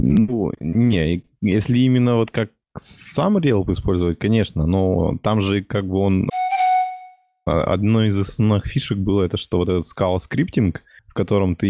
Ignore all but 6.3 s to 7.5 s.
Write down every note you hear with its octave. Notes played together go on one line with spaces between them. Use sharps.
F#5
G5
F#5